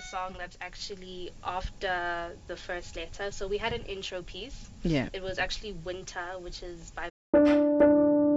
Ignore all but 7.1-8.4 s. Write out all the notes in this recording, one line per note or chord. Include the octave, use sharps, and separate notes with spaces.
D4
D4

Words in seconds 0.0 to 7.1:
song that's actually after the first letter. So we had an intro piece. Yeah. It was actually Winter, which is by